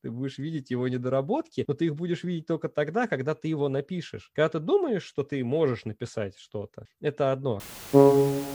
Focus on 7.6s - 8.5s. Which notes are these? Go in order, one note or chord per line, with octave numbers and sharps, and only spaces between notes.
C#3